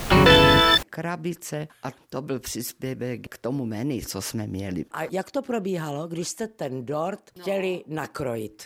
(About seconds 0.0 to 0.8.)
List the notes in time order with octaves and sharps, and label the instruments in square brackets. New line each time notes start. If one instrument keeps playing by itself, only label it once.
[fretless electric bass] G1 E2 C#3 [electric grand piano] F#3 [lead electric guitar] G3 F#4
[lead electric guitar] E4 A4 [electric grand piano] B4 [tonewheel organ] A6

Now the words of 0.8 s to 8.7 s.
krabice a to byl příspěvek k tomu menu, co jsme měli. A jak to probíhalo, když jste ten dort chtěli nakrojit?